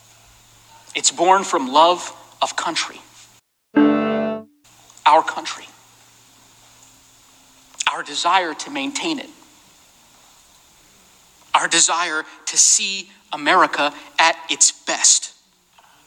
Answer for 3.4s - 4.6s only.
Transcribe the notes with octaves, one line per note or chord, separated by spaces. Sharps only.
G2 D3 A3 D4